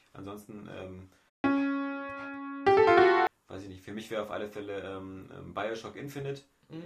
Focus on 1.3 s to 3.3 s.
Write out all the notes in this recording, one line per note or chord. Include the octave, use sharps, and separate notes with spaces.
C#4
G4
A4
F4
F#4